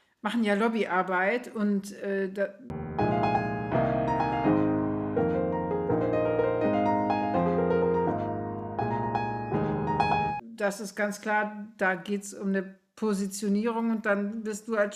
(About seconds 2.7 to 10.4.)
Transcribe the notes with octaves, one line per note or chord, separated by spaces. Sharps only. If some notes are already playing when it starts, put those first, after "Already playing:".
Already playing: F1 D#2 D#3
C2 A#2 F3 G#3 D#4 G#5
F5
G#5
G#5
C2 C3 D#3 A#3 D#4
A#5
G#5
F5
G#1 G#2 D#3 G#3 C4 D#5
F2 D#3 A#3 A#4
C5
A#5
G#4
A#1 A#2 A#3 D#4 A#4
C5
D#5
A#4
A#4
C5
G#2 G#3 C4 D#4 D#5
F5
A#5
G#5
F5
F2 F3 C4 C5
G#4
A#4
A#4
A#4
A#5
G#1 G#2 F3 A#3 D#4
C2 A#2 G#3 G#5
A#5
A#5
G#5
F1 D#2 D#3 G#3 D#4
A#5
G#5
G#5